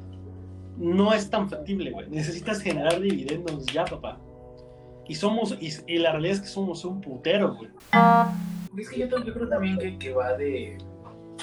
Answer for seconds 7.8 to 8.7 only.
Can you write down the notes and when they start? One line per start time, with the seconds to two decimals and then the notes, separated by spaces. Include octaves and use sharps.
7.93 F3 G#3 A#3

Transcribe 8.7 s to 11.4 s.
Es que yo, yo creo también que, que va de.